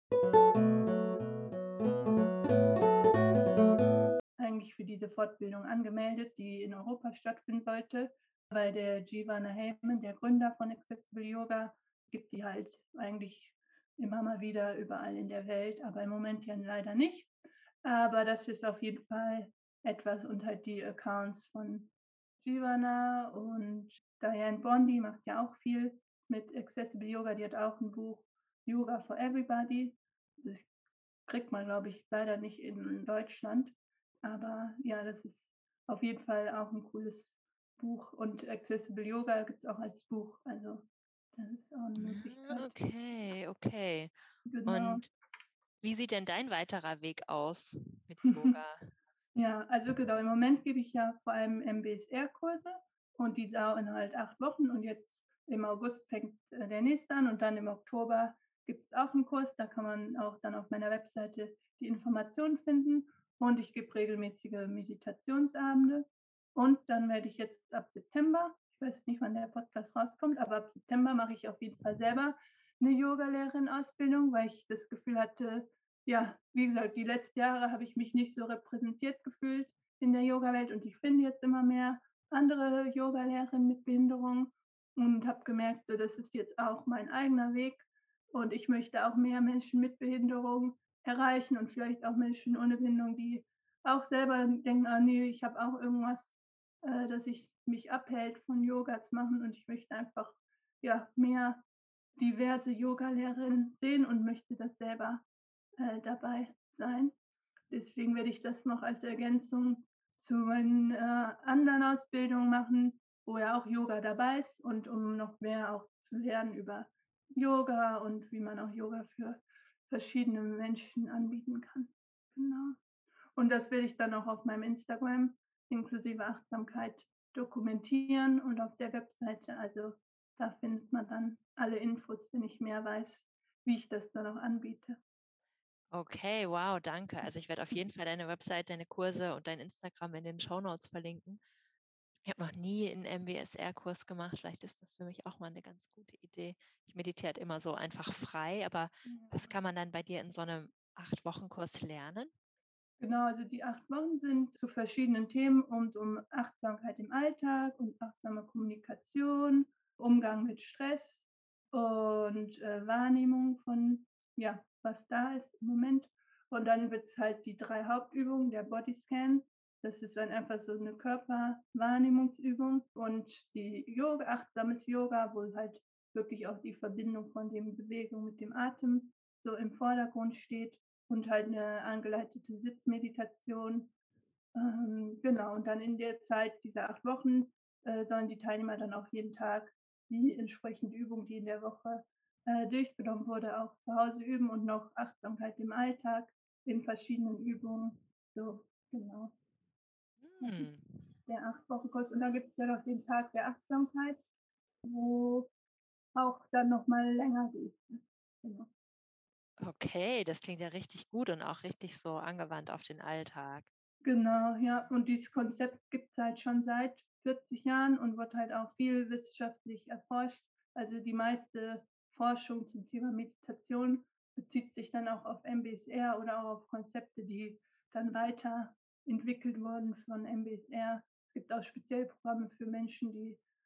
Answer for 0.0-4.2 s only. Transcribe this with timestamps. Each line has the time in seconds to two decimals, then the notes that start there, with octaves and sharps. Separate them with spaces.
0.12 B4
0.23 F#3
0.33 A4
0.55 B2 A3
0.87 F#3
1.20 B2
1.52 F#3
1.80 A3
1.84 B2 B3
2.06 A3
2.17 F#3
2.44 D4
2.49 A2 B3
2.76 F#4
2.81 F#3 A4
3.04 A4
3.14 A2 F#4
3.35 B3
3.46 F#3
3.57 A3
3.78 A2 B3